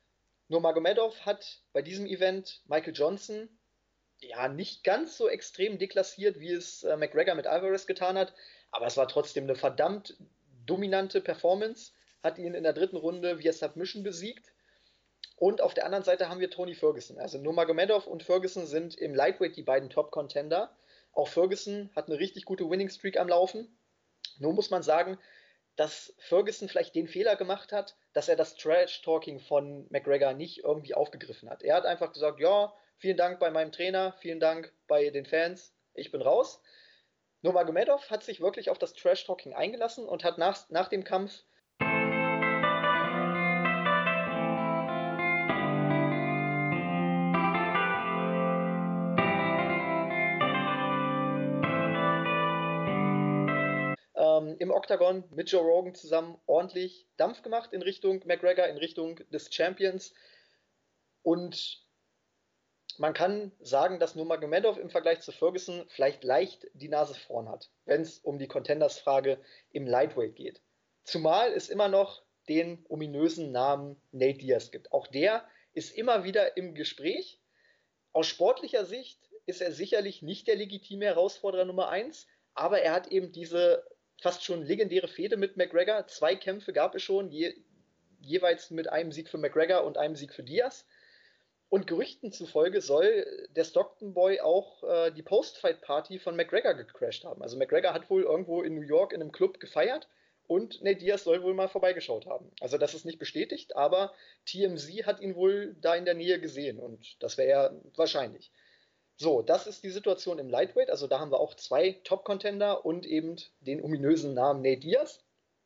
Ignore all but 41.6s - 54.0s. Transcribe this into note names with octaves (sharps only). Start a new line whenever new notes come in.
E3 A3 C4 A4 C5
A4 C5
C5 E5
B4 D5
B4 D5
E4
F3 B3 F4
F4
C5 E5
B4 D5
C5 E5
E3 A3 C4
E4
F4
F4
D3 G3 B3 E4 G4
E4
F4
F3 C4
E4 G4
G4
F4 A4
G4 B4
F3 A3 C4
E3 G3 C4 E4 G4
E4
F4
F4
E4
F4
D3 G3 C4 D5
C5
B4 D5
E3 A3 C4 C5 E5
B4 D5
B4 D5
D3 G3 B3
C5 E5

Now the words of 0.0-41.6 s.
Nurmagomedov hat bei diesem Event Michael Johnson ja nicht ganz so extrem deklassiert, wie es äh, McGregor mit Alvarez getan hat, aber es war trotzdem eine verdammt dominante Performance, hat ihn in der dritten Runde via Submission besiegt. Und auf der anderen Seite haben wir Tony Ferguson. Also Nurmagomedov und Ferguson sind im Lightweight die beiden Top-Contender. Auch Ferguson hat eine richtig gute Winning Streak am Laufen. Nur muss man sagen, dass Ferguson vielleicht den Fehler gemacht hat, dass er das Trash-Talking von McGregor nicht irgendwie aufgegriffen hat. Er hat einfach gesagt, ja, vielen Dank bei meinem Trainer, vielen Dank bei den Fans, ich bin raus. Nurmagomedov hat sich wirklich auf das Trash-Talking eingelassen und hat nach, nach dem Kampf